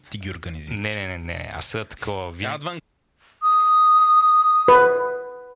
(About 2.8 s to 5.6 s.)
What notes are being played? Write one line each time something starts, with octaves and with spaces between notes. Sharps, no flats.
D#6
B4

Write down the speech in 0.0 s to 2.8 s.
Ти ги организира. Не, не, не, не. Аз съм такова. А, Винаги... отвън,